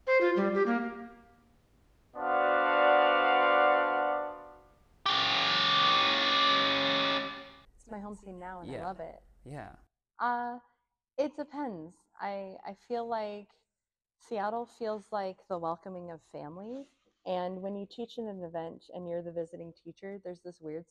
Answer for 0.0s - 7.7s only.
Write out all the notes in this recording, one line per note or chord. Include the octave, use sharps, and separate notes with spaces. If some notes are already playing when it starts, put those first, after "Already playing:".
C5
F4
G3
G4
A#3
B3 D4 F#4 C5 D5 F5
C#4 G4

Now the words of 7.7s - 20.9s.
It's my home scene now and I love it. Yeah. Uh, it depends. I I feel like Seattle feels like the welcoming of family. And when you teach in an event and you're the visiting teacher, there's this weird